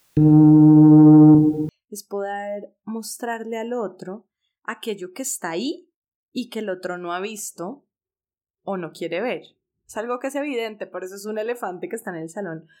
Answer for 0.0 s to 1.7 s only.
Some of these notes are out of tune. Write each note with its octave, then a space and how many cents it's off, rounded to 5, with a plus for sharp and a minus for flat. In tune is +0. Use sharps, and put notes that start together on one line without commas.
D#3 -30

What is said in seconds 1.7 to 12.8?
Es poder mostrarle al otro aquello que está ahí y que el otro no ha visto o no quiere ver. Es algo que es evidente, por eso es un elefante que está en el salón,